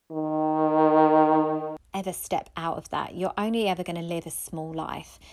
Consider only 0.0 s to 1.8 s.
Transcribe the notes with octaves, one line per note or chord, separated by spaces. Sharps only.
D#3